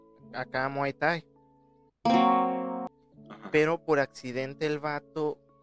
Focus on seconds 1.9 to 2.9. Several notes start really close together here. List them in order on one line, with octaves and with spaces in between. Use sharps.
A#3 C4 F#3